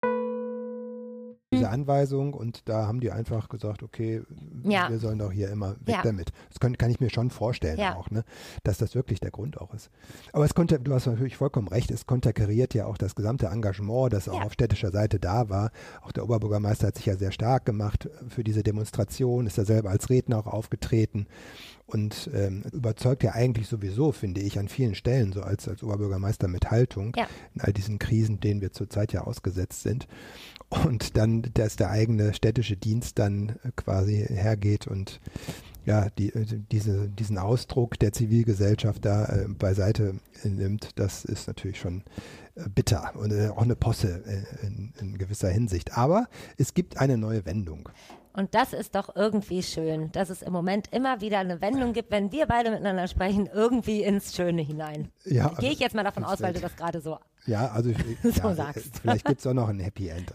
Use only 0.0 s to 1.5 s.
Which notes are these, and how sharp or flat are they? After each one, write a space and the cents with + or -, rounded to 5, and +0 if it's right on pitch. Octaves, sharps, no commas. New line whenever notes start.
A3 +40 B4 +0